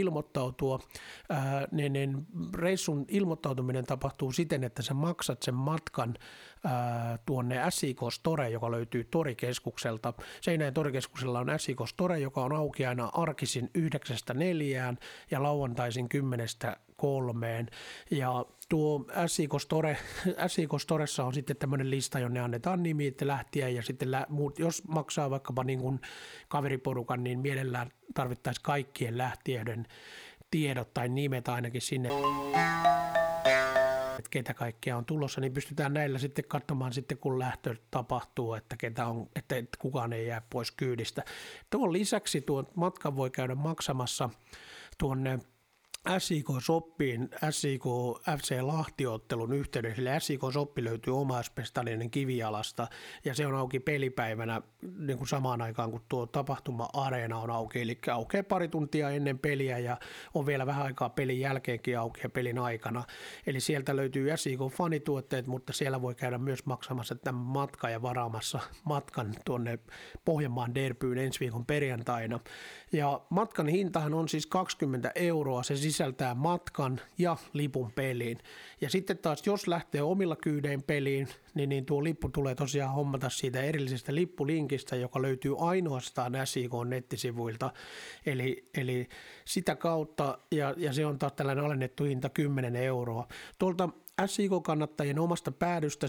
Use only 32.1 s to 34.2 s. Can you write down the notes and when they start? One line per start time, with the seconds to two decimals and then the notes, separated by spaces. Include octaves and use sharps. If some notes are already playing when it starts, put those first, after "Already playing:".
Already playing: C#3
32.24 C6
32.54 E3 G5
32.85 F5
33.15 E5
33.45 C3 E5
33.76 E5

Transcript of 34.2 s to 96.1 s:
että ketä kaikkea on tulossa, niin pystytään näillä sitten katsomaan sitten, kun lähtö tapahtuu, että, ketä on, että kukaan ei jää pois kyydistä. Tuon lisäksi tuon matkan voi käydä maksamassa tuonne SIK Soppiin, SIK FC Lahtiottelun yhteydessä, eli SIK Soppi löytyy omaspestallinen kivialasta ja se on auki pelipäivänä niin kuin samaan aikaan kuin tuo tapahtuma-areena on auki, eli aukeaa pari tuntia ennen peliä ja on vielä vähän aikaa pelin jälkeenkin auki ja pelin aikana. Eli sieltä löytyy SIK fanituotteet, mutta siellä voi käydä myös maksamassa tämän matka ja varaamassa matkan tuonne Pohjanmaan derbyyn ensi viikon perjantaina. Ja matkan hintahan on siis 20 euroa, se sisältää matkan ja lipun peliin. Ja sitten taas, jos lähtee omilla kyydein peliin, niin, niin tuo lippu tulee tosiaan hommata siitä erillisestä lippulinkistä, joka löytyy ainoastaan SIK-nettisivuilta. Eli, eli sitä kautta, ja, ja se on taas tällainen alennettu hinta 10 euroa. Tuolta SIK-kannattajien omasta päädystä